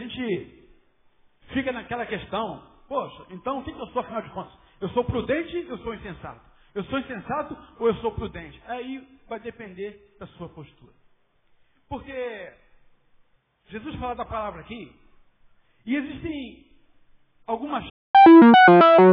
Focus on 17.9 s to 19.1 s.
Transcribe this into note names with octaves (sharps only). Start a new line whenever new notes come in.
G5
E4
A#3
F#5
F3
E4
F#3